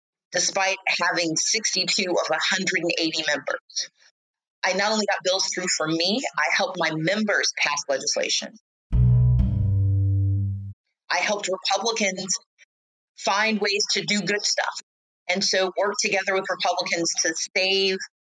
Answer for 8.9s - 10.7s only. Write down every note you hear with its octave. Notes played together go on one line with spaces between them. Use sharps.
B1
G2